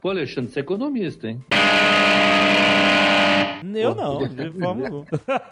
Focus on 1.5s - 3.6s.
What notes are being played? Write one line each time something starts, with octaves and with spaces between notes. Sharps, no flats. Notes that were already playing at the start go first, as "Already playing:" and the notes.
G2 G#3